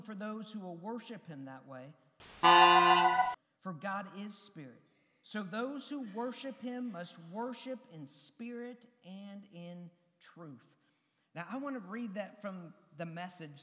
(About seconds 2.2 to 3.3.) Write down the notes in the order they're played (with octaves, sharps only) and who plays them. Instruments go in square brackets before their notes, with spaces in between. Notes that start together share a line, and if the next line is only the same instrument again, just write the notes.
[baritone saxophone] F3 [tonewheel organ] F#5 B5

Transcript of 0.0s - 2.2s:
for those who will worship him that way,